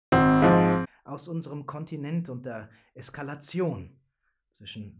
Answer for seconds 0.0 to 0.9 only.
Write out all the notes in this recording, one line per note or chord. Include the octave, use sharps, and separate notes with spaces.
G#1 C4
G#2 F3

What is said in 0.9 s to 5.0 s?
aus unserem Kontinent und der Eskalation zwischen